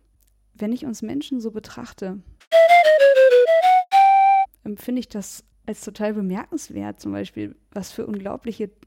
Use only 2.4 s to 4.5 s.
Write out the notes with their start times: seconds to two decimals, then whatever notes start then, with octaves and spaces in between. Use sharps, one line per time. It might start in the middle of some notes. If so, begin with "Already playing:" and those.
2.52 E5
2.68 F5
2.84 D#5
2.99 C#5
3.15 C5
3.30 B4
3.46 E5
3.62 F#5
3.92 G5